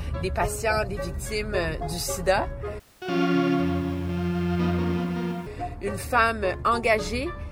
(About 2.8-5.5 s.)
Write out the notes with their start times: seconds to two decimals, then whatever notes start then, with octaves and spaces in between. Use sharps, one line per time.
3.02 F#4
3.08 F3 C#4 F4
3.33 C#3
3.59 F2
3.84 F2
4.09 F3
4.35 F2
4.59 F2 B3 D#4
4.78 A#3 C#4
4.85 F3
4.97 B3
5.10 F3
5.16 A#3